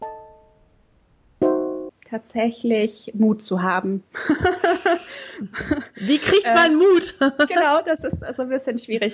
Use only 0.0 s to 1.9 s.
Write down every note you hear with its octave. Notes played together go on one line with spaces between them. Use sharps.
A4 D#5 A5
D#4 F#4 C5 E5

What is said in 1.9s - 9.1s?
tatsächlich Mut zu haben. Wie kriegt man ähm, Mut? genau, das ist also ein bisschen schwierig.